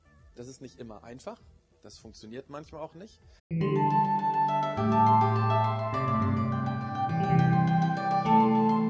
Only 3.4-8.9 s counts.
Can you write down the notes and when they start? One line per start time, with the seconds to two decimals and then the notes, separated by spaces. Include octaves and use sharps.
3.51 E3
3.60 D3 G3 C6
3.76 A5
3.90 A5
4.05 A5
4.19 A5
4.34 A5
4.48 E5
4.63 E5
4.77 A2 G4
4.92 A5
5.06 C6
5.21 G4
5.36 A5
5.50 E5
5.64 C6
5.79 C6
5.93 C3 D5
6.07 A2 D5
6.19 G2 C3 C6
6.37 D5
6.52 G5
6.66 G5
6.81 D5
6.95 G5
7.09 E3 D5
7.20 G3 G5
7.30 C3 E3
7.39 G5
7.53 C6
7.67 G5
7.82 G5
7.97 D5
8.11 D5
8.25 E3 A3 A4
8.40 C6
8.55 A5
8.69 C6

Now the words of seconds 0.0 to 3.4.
Das ist nicht immer einfach, das funktioniert manchmal auch nicht.